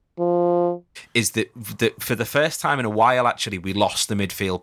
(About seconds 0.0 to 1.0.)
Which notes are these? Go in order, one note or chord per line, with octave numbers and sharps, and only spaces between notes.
F3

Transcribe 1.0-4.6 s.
is that that for the first time in a while, actually, we lost the midfield